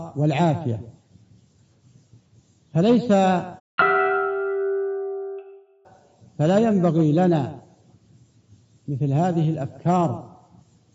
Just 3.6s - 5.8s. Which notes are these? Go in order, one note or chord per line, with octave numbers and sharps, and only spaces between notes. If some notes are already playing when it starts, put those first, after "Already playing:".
G4 E5 F#5 E6 F6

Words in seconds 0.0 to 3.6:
والعافية. فليس